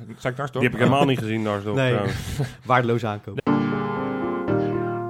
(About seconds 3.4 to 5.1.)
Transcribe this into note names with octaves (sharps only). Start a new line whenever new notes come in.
A#2 D3 G3
G#4
C4
F4
A#2 D#3 G3
F4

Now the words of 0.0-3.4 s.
Ik Narsdorp? Die heb ik helemaal niet gezien, Narsdorp. Nee. Waardeloos aankomen.